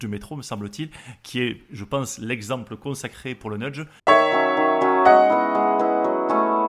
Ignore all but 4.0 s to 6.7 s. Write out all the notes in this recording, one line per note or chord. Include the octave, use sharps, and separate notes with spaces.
D#3 C#5 E5
F#3 C#4
D#3
F#3 C#4
G#3 D#5 F#5
B3 E4
G#3
B3 E4
F#3
A3 C#4 E4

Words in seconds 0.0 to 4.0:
de métro, me semble-t-il, qui est, je pense, l'exemple consacré pour le nudge,